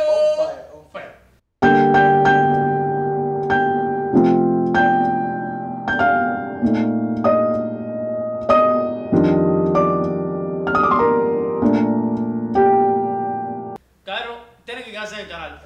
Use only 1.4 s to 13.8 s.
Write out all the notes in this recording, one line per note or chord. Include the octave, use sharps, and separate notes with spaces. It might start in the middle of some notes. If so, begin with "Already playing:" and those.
D3 G3 A#3 G5 G6
G5 G6
G5 G6
G5 G6
C3 F3 A3 C4 F4
G5 G6
G6
F5 F6
A#2 A3 D#4
D#5 D#6
D#5 D#6
F2 D#3 G3 D4 F4
D5 D6
F6
D#6
D6
C6
A#4 A#5
A#2 A3 D4
G4 G5